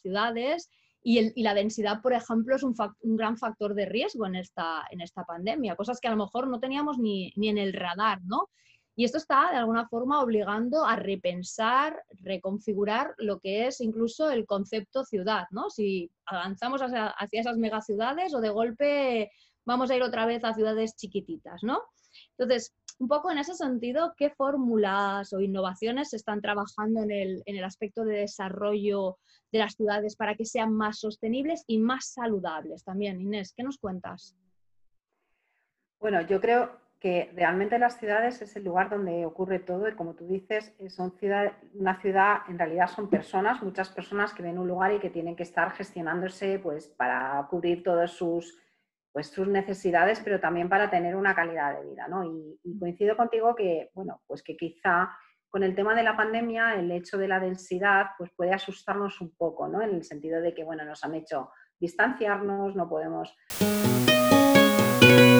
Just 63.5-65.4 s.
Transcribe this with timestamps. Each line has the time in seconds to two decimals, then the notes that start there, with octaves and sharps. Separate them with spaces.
63.61 G#3
63.84 B2
64.08 B2 D#5
64.31 C#4
64.55 G#3 C#5
64.79 B2
65.02 B2 B4
65.09 C#5
65.18 B4